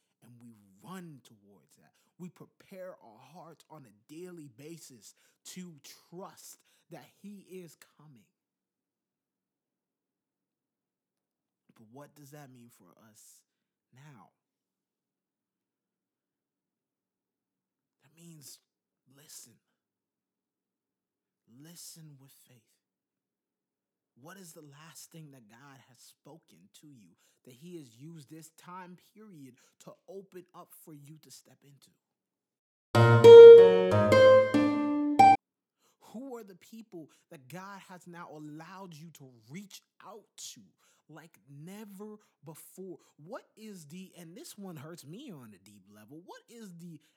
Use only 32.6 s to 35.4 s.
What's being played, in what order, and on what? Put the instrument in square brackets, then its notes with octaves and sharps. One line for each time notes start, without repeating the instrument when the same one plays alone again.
[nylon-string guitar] A#2
A#4
F#3
G#2
C5
D4
G5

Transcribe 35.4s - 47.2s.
Who are the people that God has now allowed you to reach out to like never before? What is the, and this one hurts me on a deep level, what is the